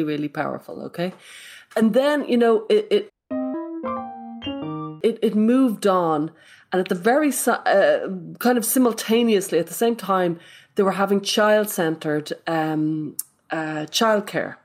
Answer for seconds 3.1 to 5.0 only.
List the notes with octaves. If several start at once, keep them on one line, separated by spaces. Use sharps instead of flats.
C4 D#5
E4
A#3 C5 C6 D6
G5
C#4 F7 G7
D#3 D6